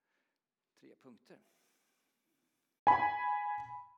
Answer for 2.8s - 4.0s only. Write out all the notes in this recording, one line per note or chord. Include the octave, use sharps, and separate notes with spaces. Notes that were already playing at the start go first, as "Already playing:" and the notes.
G#5 B5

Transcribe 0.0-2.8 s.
tre punkter.